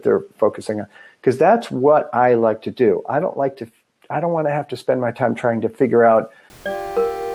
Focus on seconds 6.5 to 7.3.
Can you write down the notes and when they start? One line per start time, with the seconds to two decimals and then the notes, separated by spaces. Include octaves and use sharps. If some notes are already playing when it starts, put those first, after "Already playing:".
6.66 F4 G4 D5
6.97 A#4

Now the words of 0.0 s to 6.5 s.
they're focusing on because that's what I like to do I don't like to I don't want to have to spend my time trying to figure out